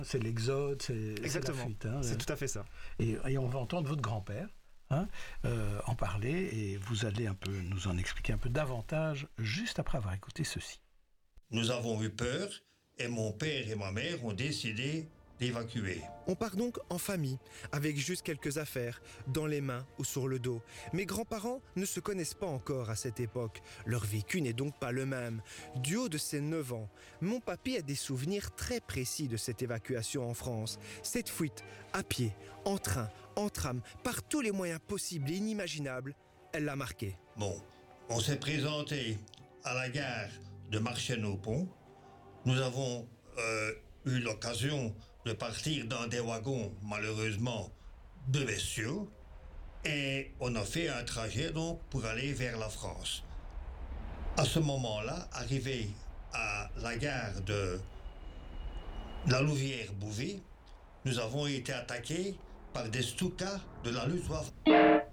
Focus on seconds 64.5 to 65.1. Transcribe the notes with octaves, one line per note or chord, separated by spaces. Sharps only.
D#4 A4 D5 F5